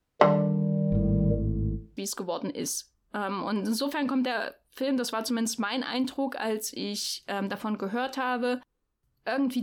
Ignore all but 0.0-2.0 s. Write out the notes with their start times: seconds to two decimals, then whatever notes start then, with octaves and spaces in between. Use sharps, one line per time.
0.21 D3 D#3 G3
0.92 G#1 A2